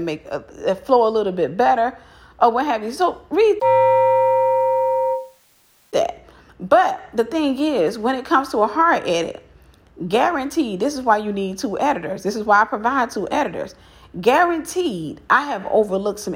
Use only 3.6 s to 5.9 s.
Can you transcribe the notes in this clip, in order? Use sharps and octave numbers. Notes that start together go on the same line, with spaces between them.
C5 A#5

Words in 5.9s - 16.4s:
that. But the thing is, when it comes to a hard edit, guaranteed, this is why you need two editors. This is why I provide two editors. Guaranteed, I have overlooked some